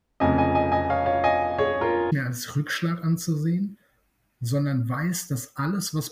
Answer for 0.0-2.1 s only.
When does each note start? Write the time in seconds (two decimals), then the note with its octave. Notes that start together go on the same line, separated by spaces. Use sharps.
0.20 F1 F2 C#3 D#5 G#5
0.38 D#5 G#5
0.55 D#5 G#5
0.72 D#5 G#5
0.90 C#5 F5
1.06 C#5 F5
1.24 D#5 G#5
1.58 G#4 C#5
1.81 F4 A#4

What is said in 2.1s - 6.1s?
mehr als Rückschlag anzusehen, sondern weißt, dass alles, was